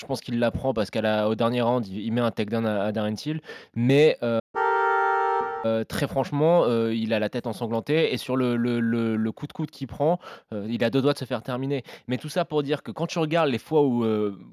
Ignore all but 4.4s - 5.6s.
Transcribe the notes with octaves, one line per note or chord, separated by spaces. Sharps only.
G4 A4 A#4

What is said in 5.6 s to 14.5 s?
très franchement, il a la tête ensanglantée. Et sur le, le, le, coup de coude qu'il prend, il a deux doigts de se faire terminer. Mais tout ça pour dire que quand tu regardes les fois où